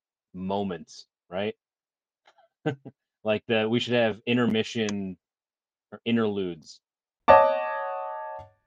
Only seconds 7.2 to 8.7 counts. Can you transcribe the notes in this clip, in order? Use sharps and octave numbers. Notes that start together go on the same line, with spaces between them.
C#5 D#5 F#5 A5 D6